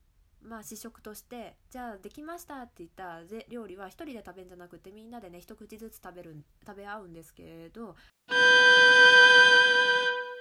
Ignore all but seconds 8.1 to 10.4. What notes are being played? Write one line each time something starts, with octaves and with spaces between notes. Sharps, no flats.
B4 G6